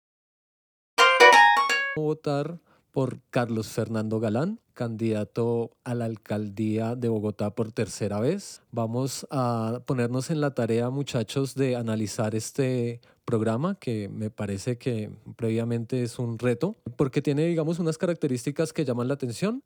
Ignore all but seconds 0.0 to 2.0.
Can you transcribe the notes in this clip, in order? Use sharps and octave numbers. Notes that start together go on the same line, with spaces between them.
C5 F5 C6 D6
E4 F#4 B4 D5
G#5 A#5
C#6
C#5